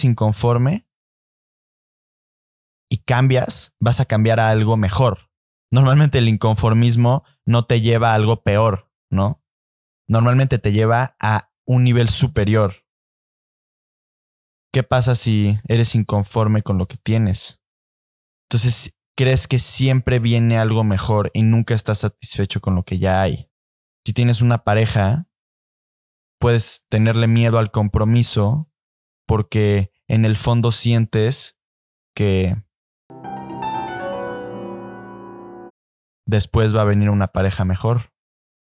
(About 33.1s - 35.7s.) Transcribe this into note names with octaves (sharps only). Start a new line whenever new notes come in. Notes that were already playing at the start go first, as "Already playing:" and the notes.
Already playing: C3 E3
C2 G5
A#5
C3 E3 A#5
A5
A#1 G5
F#5
A#2 G3 C4 C#5
B4
A#1
A#2 G3 C4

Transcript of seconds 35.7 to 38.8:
después va a venir una pareja mejor.